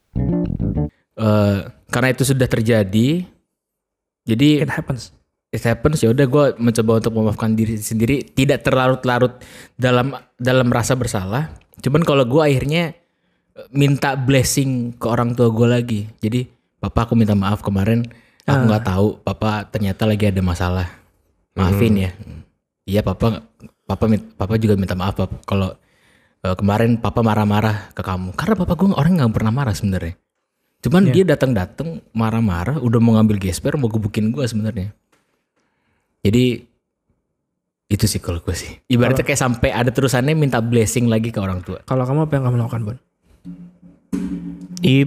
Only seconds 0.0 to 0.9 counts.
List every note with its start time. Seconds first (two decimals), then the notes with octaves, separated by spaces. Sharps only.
0.16 B1 C#3
0.29 F3 D4
0.44 E1 A#1
0.60 A1 G2
0.75 D#2 D3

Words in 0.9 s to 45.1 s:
Eh, karena itu sudah terjadi. Jadi It happens. it happens ya udah gue mencoba untuk memaafkan diri sendiri tidak terlarut-larut dalam dalam rasa bersalah. Cuman kalau gue akhirnya eh, minta blessing ke orang tua gue lagi. Jadi papa aku minta maaf kemarin aku nggak tahu papa ternyata lagi ada masalah. Maafin ya. Iya papa papa papa juga minta maaf papa kalau eh, kemarin papa marah-marah ke kamu karena papa gue orang nggak pernah marah sebenarnya. Cuman dia datang-datang marah-marah udah mau ngambil gesper mau gebukin gue sebenarnya. Jadi itu sih kalau gue sih. Ibaratnya kayak sampai ada terusannya minta blessing lagi ke orang tua. Kalau kamu apa yang kamu lakukan, Bon? I